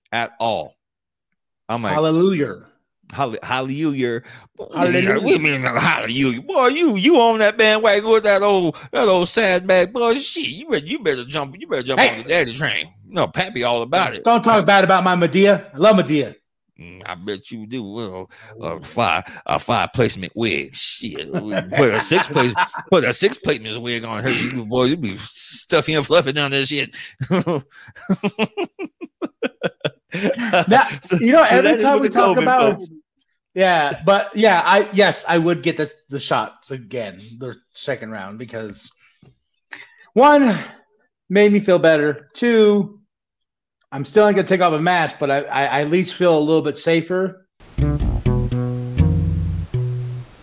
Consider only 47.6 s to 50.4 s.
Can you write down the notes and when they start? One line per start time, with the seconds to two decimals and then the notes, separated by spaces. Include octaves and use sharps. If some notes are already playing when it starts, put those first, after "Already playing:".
47.78 C2 D3
48.00 F1 A#1
48.26 F1 B2 G#3
48.52 B2
48.97 A1 F2 D#3 F3
49.74 B2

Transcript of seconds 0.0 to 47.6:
at all. I'm like, Hallelujah. Hall- hallelujah. Hallelujah. You mean, hallelujah? Boy, you you on that bandwagon with that old that old sad bag. Boy, shit, you better you better jump you better jump Hey. on the daddy train. No, Pappy all about it. Don't talk bad about my Madea. I love Madea. Mm, I bet you do. Well, a five a five placement wig. Shit, put a six place put a six placement wig on her. You, boy, you be stuffing and fluffy down that shit. Now, So- you know, every is time we talk about, folks. yeah, but yeah, I yes, I would get this the shots again, the second round because one made me feel better. Two, I'm still not gonna take off a mask, but I, I, I at least feel a little bit safer